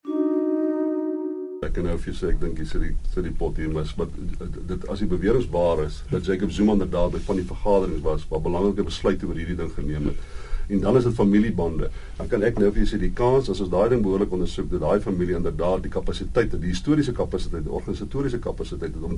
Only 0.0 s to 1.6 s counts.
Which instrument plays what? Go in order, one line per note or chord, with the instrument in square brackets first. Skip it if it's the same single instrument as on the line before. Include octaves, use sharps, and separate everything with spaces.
[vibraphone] D4 F#4 [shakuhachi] D#4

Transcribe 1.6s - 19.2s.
Ek kan nou vir jou sê ek dink dis die sit die pot hier mis, maar dit as die beweringe waar is dat Jacob Zuma inderdaad by van die vergaderings was waar belangrike besluite oor hierdie ding geneem het en dan is dit familiebande. Dan kan ek nou vir julle sê die kans as ons daai ding behoorlik ondersoek dat daai familie inderdaad die kapasiteit het, die historiese kapasiteit, die organisatoriese kapasiteit het om